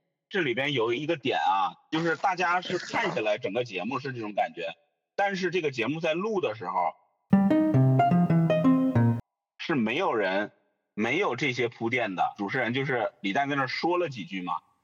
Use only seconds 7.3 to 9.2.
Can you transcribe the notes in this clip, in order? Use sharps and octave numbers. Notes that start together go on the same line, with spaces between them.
G3
D#4
C3
F5
F3
E3
D#5
C4
A#2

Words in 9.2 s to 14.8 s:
是没有人没有这些铺垫的，主持人就是李诞在那说了几句嘛，